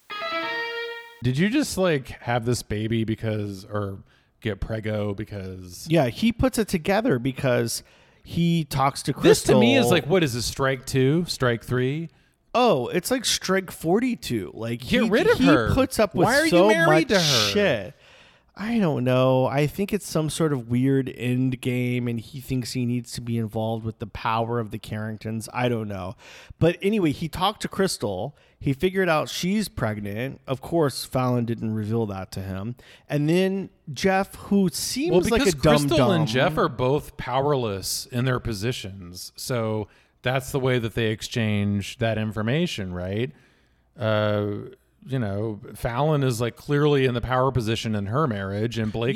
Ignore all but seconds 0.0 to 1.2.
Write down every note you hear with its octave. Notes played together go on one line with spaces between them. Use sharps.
G#4
E5
E4
A#4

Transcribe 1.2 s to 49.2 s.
Did you just like have this baby because or get prego because yeah, he puts it together because he talks to this to me is like what is this strike two, strike three? oh, it's like strike 42. Like Get he, rid of he her. puts up with Why are you so married much to her? shit. I don't know. I think it's some sort of weird end game, and he thinks he needs to be involved with the power of the Carringtons. I don't know. But anyway, he talked to Krystle. He figured out she's pregnant. Of course, Fallon didn't reveal that to him. And then Jeff, who seems Well, like a dumb Krystle dumb. and Jeff are both powerless in their positions, so that's the way that they exchange that information, right? Uh, you know, Fallon is like clearly in the power position in her marriage, and Blake.